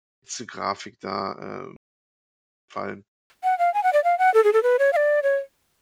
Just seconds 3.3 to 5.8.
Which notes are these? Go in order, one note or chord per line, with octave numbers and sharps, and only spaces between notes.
F#5
F5
G#5
F#5
D5
F5
F#5
A4
G#4
A4
B4
C#5
F5
D5
C#5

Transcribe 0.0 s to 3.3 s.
letzte Grafik da, äh, Fallen,